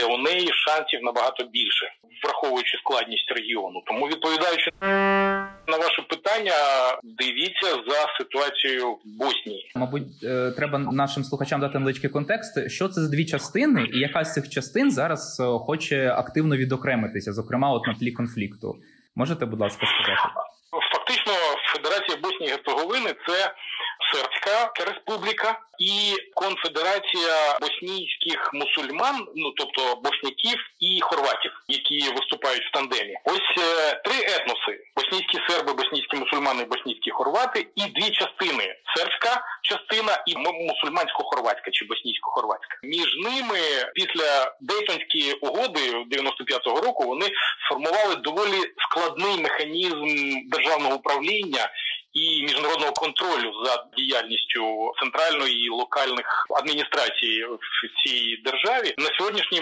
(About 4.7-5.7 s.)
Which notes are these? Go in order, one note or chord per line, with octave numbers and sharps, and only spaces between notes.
G3